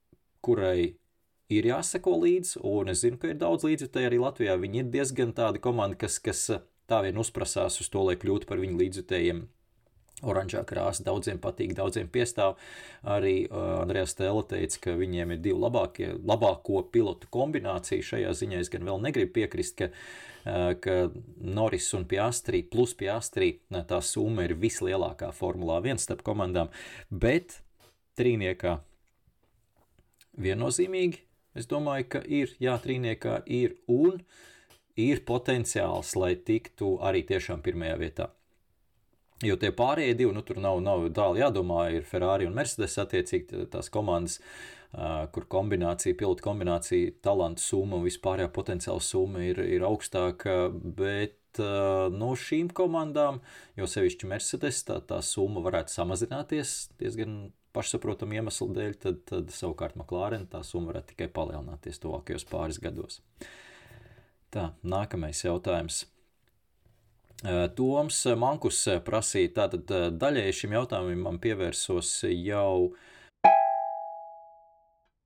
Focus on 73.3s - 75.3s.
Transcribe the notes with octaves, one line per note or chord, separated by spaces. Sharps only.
E5 G5 G#5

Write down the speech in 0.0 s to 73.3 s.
kurai ir jāseko līdzi, un es zinu, ka ir daudz līdzjutēji arī Latvijā. Viņi ir diezgan tādi komandi, kas, kas tā vien uzprasās uz to, lai kļūtu par viņu līdzjutējiem Oranžā krāsa daudziem patīk, daudziem piestāv. Arī uh, Andrejs Stēla teica, ka viņiem ir divi labākie, labāko pilotu kombinācija. Šajā ziņā es gan vēl negribu piekrist, ka, uh, ka Norris un Piastri plus Piastri uh, tā summa ir vislielākā Formulā 1 starp komandām, bet trīniekā viennozīmīgi es domāju, ka ir, jā, trīniekā ir un ir potenciāls, lai tiktu arī tiešām pirmajā vietā. Jo tie pārējie divi, nu, tur nav, nav tālu jādomā, ir Ferrari un Mercedes attiecīgi tās komandas, kur kombinācija, pilotu kombinācija, talantu summa un vispārējā potenciāla summa ir, ir augstāka, bet no šīm komandām, jo sevišķi Mercedes, tā, tā summa varētu samazināties diezgan pašsaprotam iemeslu dēļ, tad, tad savukārt McLaren tā summa varētu tikai palielināties tuvākajos pāris gados. Tā, nākamais jautājums. Eh, Toms Mankus prasīja, tātad eh, daļēji šim jautājumam pievērsos jau,